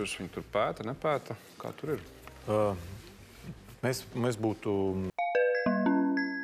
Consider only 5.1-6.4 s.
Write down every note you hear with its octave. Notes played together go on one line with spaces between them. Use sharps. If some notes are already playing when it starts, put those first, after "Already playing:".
F5
B4
G#6
G3
C#4
G#6